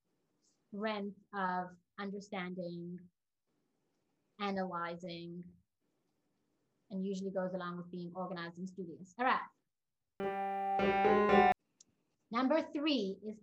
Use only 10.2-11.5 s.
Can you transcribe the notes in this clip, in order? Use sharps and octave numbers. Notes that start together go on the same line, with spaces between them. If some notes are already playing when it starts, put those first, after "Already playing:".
Already playing: G3
G5
G3
G#3
G3 F#5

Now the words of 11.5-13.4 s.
Number three is